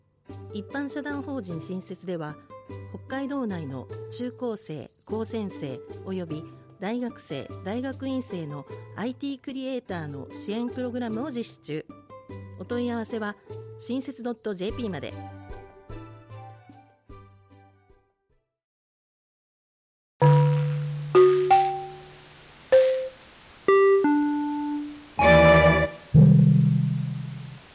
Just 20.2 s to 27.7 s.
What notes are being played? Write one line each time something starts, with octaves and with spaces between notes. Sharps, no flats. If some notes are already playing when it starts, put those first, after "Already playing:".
D3
F#4
G5
C5
G4
D4
D#2 E3 D5 G#5
C3 D#3 F#3 G3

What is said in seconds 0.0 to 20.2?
一般社団法人新設では北海道内の中高生高専生および 大学生大学院生の IT クリエイターの支援プログラムを実施中。お問い合わせは 新設 .jp まで。